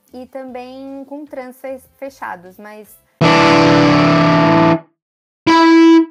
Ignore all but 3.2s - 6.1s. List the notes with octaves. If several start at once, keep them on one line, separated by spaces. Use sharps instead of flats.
E3 D4
E4 B5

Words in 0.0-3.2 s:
E também com transfers fechados, mas